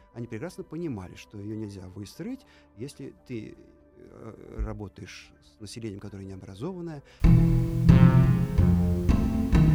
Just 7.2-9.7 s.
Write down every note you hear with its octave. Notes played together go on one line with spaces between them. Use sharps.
B2 E3
C3 F3
G#3
F2
A3 C4
D2 D#3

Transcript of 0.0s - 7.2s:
Они прекрасно понимали, что ее нельзя выстроить, если ты работаешь с населением, которое необразованное,